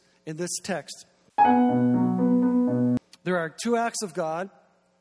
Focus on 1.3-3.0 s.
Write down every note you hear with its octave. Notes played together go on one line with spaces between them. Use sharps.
G#5
B3 F#5
B2
F#3
B3
B3
B2